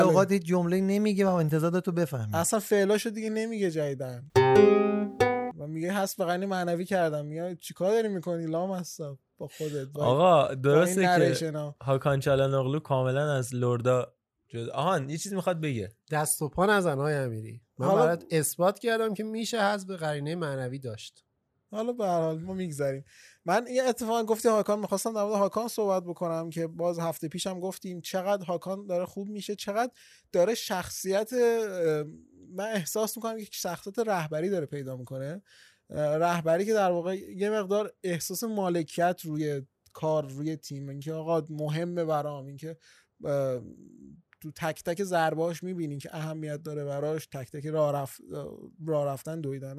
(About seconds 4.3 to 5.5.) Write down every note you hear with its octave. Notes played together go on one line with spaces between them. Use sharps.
C3
G#3
B3